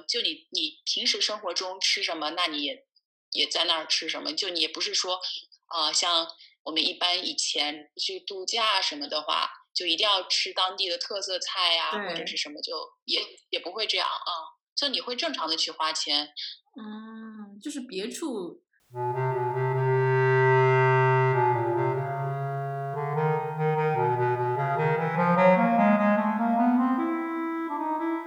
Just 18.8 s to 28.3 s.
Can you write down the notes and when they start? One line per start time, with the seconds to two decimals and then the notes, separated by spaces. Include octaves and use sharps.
18.92 B2
19.13 C3
19.33 B2
19.52 C3
19.73 C3
21.34 B2
21.54 A#2
21.74 C3
21.95 C#3
22.95 D3
23.15 D#3
23.56 D#3
23.76 D#3
23.96 B2
24.16 B2
24.36 B2
24.56 C#3
24.77 D#3
24.97 E3
25.16 F3
25.37 F#3
25.56 A#3
25.77 G#3
25.97 G#3
26.17 A3
26.38 A#3
26.58 B3
26.78 C4
26.98 E4
27.69 D4
27.78 D#4
27.99 E4